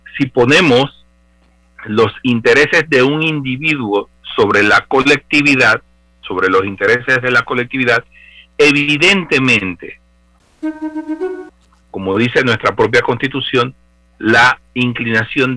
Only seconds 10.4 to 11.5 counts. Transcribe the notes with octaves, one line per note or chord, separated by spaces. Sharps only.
D#4
D#4
D#4
D#4
F#4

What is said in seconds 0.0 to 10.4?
si ponemos los intereses de un individuo sobre la colectividad, sobre los intereses de la colectividad, evidentemente,